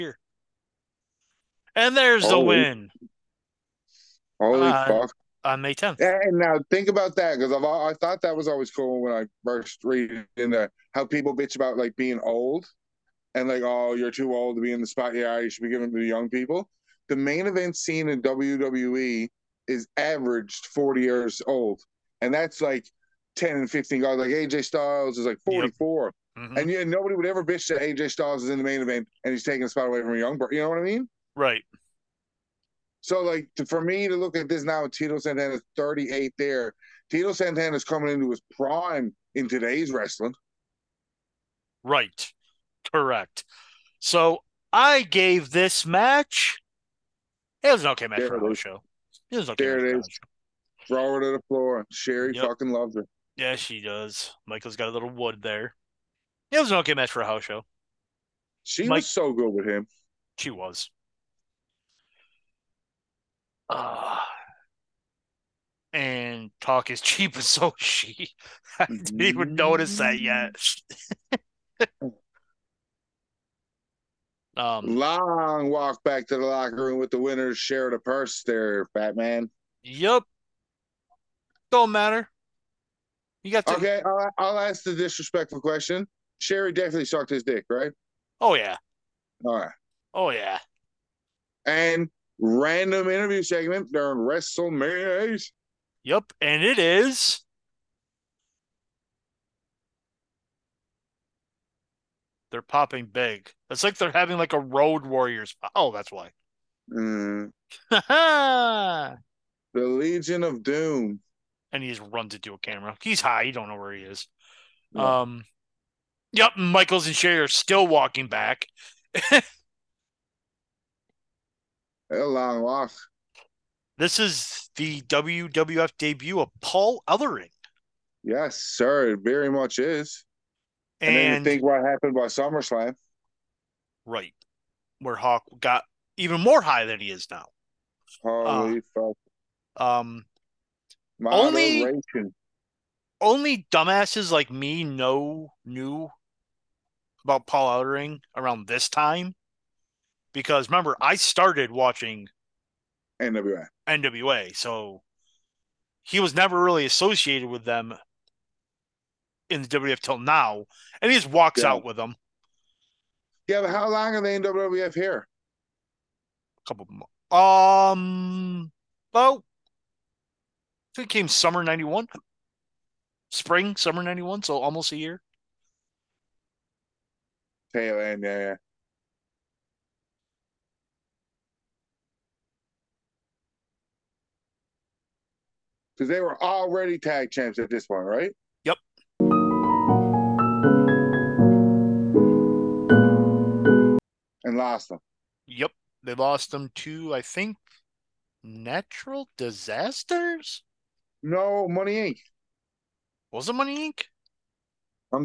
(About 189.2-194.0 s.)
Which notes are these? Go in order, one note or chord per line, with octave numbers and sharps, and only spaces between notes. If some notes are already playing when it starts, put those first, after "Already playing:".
Already playing: D#3 F#3 A#3
D#6
B5
B5
A#5
A#2 F#3 A#3 F#5
G#5
E6
C#3 G#3 B3 F#6
G#6
G#6
A#2 F#3 A#3
D#3 G#3 B3
A#2 G#3 B3 F#6
B2 G#3 B3 F#6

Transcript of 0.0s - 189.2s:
year. And there's the win Holy Uh, fuck. on May 10th. And now think about that because I've I thought that was always cool when I first read in there how people bitch about like being old and like oh you're too old to be in the spot yeah you should be giving it to the young people. The main event scene in WWE is averaged 40 years old, and that's like 10 and 15 guys. Like AJ Styles is like 44, Mhm. and yeah, nobody would ever bitch that AJ Styles is in the main event and he's taking a spot away from a young. bro- You know what I mean? Right. So, like, to, for me to look at this now, Tito Santana's 38 there. Tito Santana's coming into his prime in today's wrestling. Right. Correct. So I gave this match. It was an okay match There for house show. It was okay. There it is. show. Throw her to the floor. Sherri Yep. fucking loves her. Yeah, she does. Michael's got a little wood there. It was an okay match for a house show. She Mike- was so good with him. She was. Uh, and talk is cheap, and so is she. I didn't even notice that yet. Um. Long walk back to the locker room with the winners. Share the purse there, fat man. Yep. Don't matter. You got to. Okay, I'll, I'll ask the disrespectful question. Sherri definitely sucked his dick, right? Oh yeah. All right. Oh yeah. And random interview segment during WrestleMania 8. Yep. And it is. They're popping big. It's like they're having like a Road Warriors. Oh, that's why. Mm, the Legion of Doom. And he just runs into a camera. He's high. You don't know where he is. Um. Yep. Michaels and Shay are still walking back. A long walk. This is the WWF debut of Paul Ellering. Yes, sir. It very much is. And, then And you think what happened by SummerSlam. Right, where Hawk got even more high than he is now. Holy fuck. Um, Only- Moderation. only dumbasses like me know knew about Paul Ellering around this time because remember I started watching NWA. NWA, so he was never really associated with them in the WWF till now, and he just walks Yeah. out with them Yeah, but how long are they in WWF here? a couple. Mo- um, well, I think it came summer '91, spring summer '91, so almost a year. Tail end, yeah, yeah. Because they were already tag champs at this point, right? Yep.